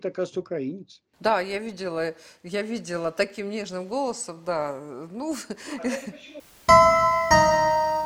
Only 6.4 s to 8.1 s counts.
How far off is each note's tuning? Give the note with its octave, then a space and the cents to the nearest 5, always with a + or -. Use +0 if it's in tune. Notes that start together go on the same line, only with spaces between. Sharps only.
E5 +0 C6 -45
D#4 +0 A#5 +0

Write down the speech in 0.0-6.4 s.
так раз украинец. Да, я видела, я видела таким нежным голосом, да. Ну... А почему